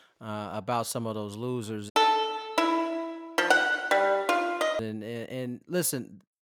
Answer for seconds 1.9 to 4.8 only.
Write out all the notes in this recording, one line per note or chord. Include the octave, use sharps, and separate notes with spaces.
A4
E4
F3
F#5
G3
F4
D#5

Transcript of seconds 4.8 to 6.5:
And, and, and listen,